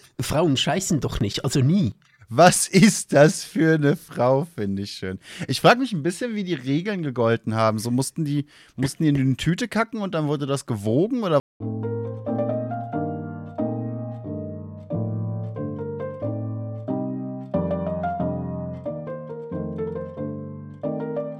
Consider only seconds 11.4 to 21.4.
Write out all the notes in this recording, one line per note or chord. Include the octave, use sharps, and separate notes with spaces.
A2 A3 C4 D#4
A#4
C5
A#2 A3 C4 D#4 D5
D5
D#5
F5
G2 D#3 A#3 D4 F5
A#2 A3 C4 D#4 D#5
G2 D#3 A3
A2 F3 A#3 D#4 D5
G2 D3 A3 C5
A#4
C5
A2 A3 C4 D#4 D5
C3 G3 C4 D#4 D#5
F2 D#3 G3 D5
D5
D#5
F5
F2 C3 G3 D4 D#5
D#3 A#3 D#4 D5
C5
A#4
F2 D#3 A3 C5
A4
A#4
C5
G2 D3 A3 C5
D#3 A3 C4 D#4 D5
A#4
D5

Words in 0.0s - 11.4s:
Frauen scheißen doch nicht, also nie. Was ist das für eine Frau, finde ich schön. Ich frage mich ein bisschen, wie die Regeln gegolten haben. So mussten die, mussten die in eine Tüte kacken und dann wurde das gewogen oder